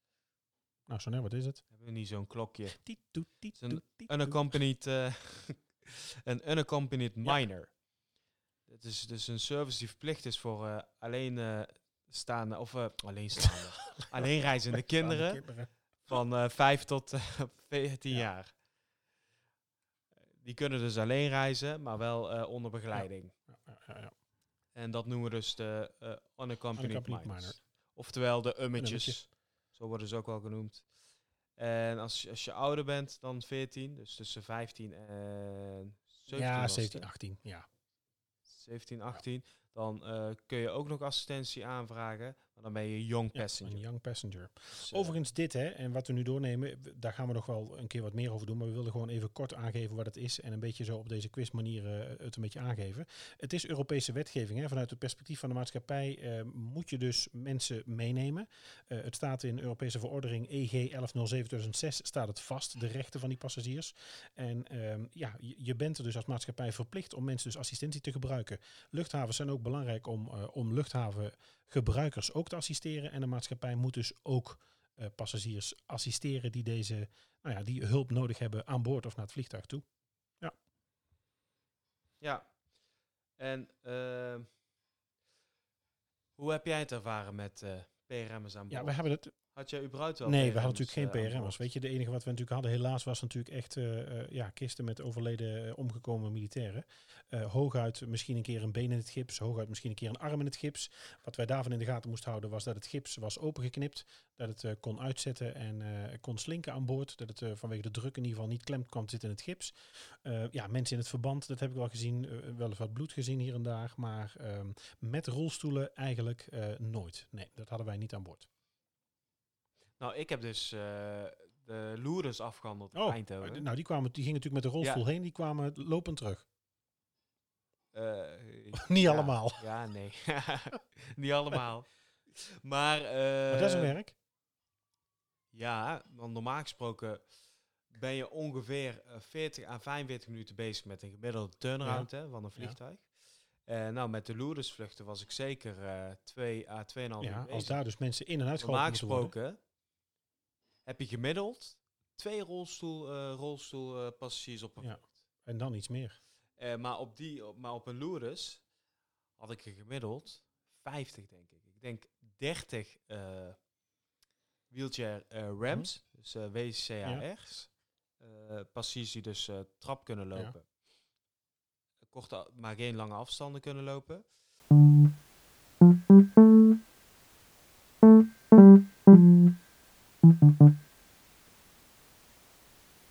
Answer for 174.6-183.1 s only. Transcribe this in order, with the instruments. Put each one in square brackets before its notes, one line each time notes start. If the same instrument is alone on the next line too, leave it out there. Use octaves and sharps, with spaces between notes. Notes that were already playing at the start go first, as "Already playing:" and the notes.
[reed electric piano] D3
F3
G3
A3
A3
A3
G3
G3
F3
E3
D3
D3